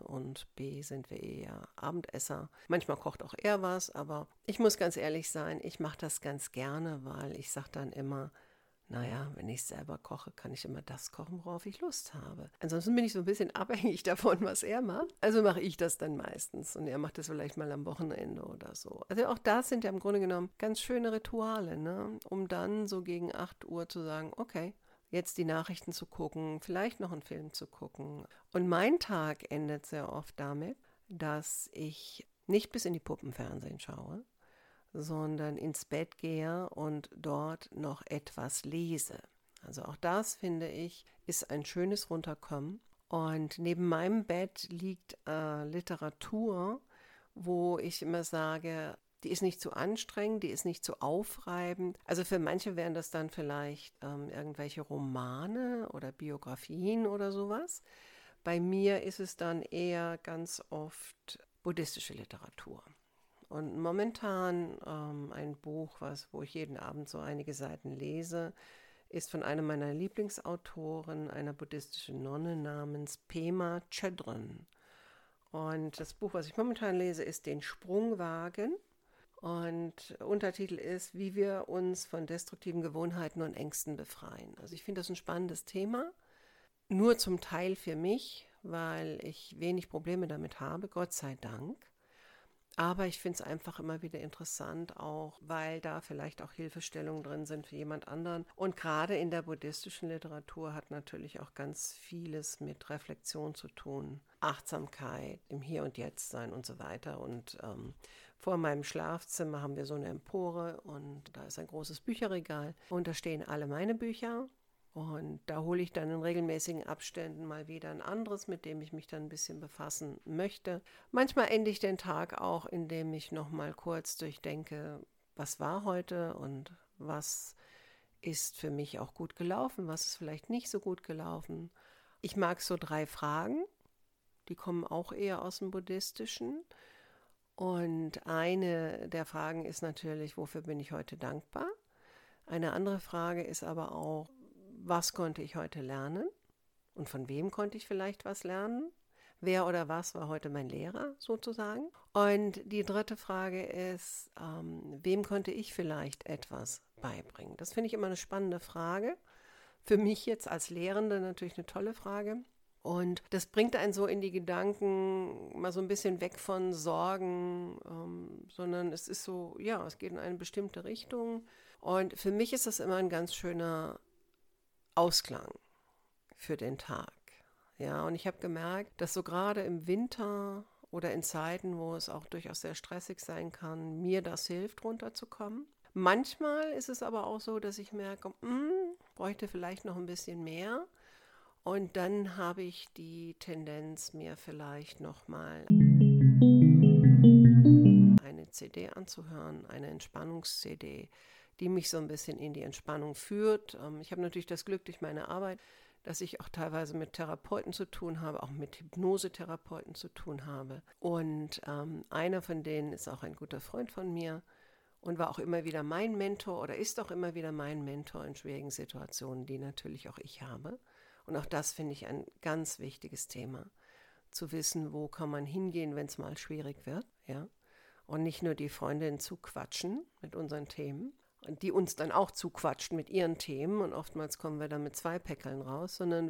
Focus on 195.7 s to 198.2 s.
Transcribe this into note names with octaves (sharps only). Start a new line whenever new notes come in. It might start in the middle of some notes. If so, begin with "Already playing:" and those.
Already playing: C#3 E3 G#3
C#3
G#3
C3
B3
D#3
G#3
C3
A#3
B2
D4
G3